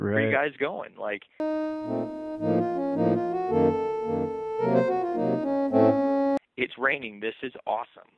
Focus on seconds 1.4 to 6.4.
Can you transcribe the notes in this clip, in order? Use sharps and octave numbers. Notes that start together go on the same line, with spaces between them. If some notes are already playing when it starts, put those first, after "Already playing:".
Already playing: D#4
A#2 A3 C4
A2 F3 A#3 D#4
F4
C#4
A2 F3 A#3 D#4
F4
F#4
F#2 D#3 A#3 A4
F#2 D#3 A#3
C3 F#3 A#3 A#4
C5
F#4
F4
C3 F#3 A#3 D#4
C#4
A2 A3 C4 C#4